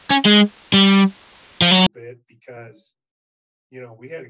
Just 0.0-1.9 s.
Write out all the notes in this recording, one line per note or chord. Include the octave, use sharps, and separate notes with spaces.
C#4
G#3
G3
F3
F#3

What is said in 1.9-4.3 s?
bit because, you know, we had a